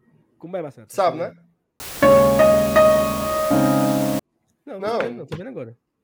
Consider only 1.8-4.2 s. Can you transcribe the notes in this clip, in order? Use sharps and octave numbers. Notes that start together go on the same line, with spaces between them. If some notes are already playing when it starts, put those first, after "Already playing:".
D#2 C#3 G#3 C#4 C#5
D#5
D#5
C#3 G#3 C4 D#4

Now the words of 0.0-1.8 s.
Como é, Marcelo? Sabe, né?